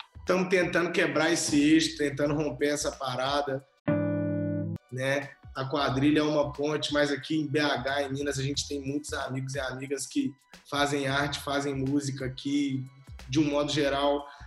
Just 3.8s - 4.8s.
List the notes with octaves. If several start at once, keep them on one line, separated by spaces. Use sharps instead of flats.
G#2 E3 D4